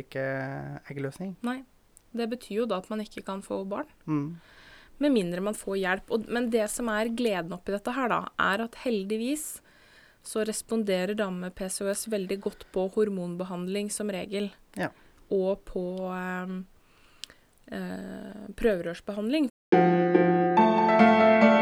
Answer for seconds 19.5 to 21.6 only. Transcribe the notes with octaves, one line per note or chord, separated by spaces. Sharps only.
F3 F#5
F3
A3 A5
A5
E5
A3 F5
E5
A3 D5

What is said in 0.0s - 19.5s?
ikke eggløsning. Nei. Det betyr jo da at man ikke kan få barn. Mm. Med mindre man får hjelp. Og, men det som er gleden oppi dette her, da, er at heldigvis så responderer damer med PCOS veldig godt på hormonbehandling som regel. Ja. Og på eh, eh, prøverørsbehandling.